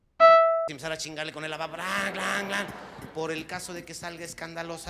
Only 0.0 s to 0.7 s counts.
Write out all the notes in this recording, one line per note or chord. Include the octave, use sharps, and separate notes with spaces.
E5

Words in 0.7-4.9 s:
y empezar a chingarle con el lava, blan, blan, blan, por el caso de que salga escandalosa